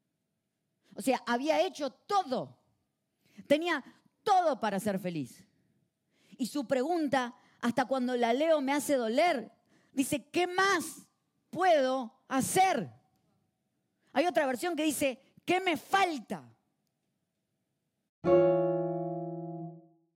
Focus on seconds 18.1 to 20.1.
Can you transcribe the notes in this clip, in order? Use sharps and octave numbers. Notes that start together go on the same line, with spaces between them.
E3 F4 C#5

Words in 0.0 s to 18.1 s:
O sea, había hecho todo. Tenía todo para ser feliz. Y su pregunta, hasta cuando la leo me hace doler, dice, ¿qué más puedo hacer? Hay otra versión que dice, ¿qué me falta?